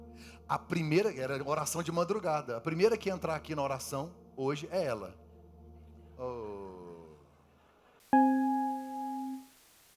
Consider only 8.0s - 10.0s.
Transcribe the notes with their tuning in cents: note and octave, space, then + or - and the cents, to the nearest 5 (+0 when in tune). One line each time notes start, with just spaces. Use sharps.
C4 +10 G#5 +0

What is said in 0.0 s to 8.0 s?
a primeira, era oração de madrugada, a primeira que entrar aqui na oração hoje é ela. Oh.